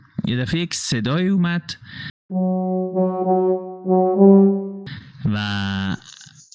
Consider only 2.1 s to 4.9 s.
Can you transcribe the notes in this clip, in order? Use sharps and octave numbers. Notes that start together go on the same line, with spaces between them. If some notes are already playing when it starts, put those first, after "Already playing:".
F#3
F#3
F#3
F#3
G3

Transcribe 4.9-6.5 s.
و